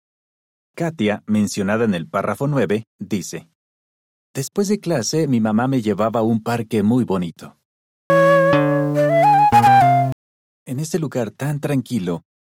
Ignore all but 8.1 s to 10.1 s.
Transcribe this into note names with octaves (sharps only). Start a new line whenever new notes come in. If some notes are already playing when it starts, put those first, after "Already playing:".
Already playing: E3 C#5
D3
D5
E5
G#5
G5
G#5
A#2 G#5
G#5
B2 G5
C3 F5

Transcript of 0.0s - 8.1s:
Katia, mencionada en el párrafo 9, dice, Después de clase mi mamá me llevaba a un parque muy bonito.